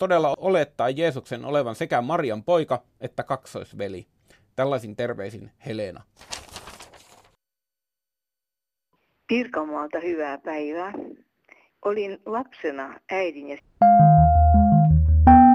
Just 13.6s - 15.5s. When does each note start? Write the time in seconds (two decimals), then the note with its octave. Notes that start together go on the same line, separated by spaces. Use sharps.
13.81 G#3 F5
14.00 D#3
14.18 D#2
14.36 D#2
14.54 G#3
14.72 D#3
14.91 D#2
15.09 D#2
15.27 B3 G5